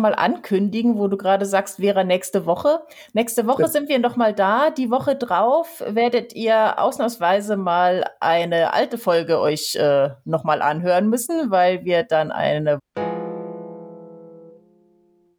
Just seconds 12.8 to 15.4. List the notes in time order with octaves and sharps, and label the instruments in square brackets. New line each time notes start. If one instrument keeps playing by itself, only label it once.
[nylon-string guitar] E3 G#4 D#5 [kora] F3 F#4 [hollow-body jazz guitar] G#3 [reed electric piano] B4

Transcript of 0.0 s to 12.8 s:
mal ankündigen, wo du gerade sagst, wäre nächste Woche. Nächste Woche ja. sind wir noch mal da. Die Woche drauf werdet ihr ausnahmsweise mal eine alte Folge euch äh, noch mal anhören müssen, weil wir dann eine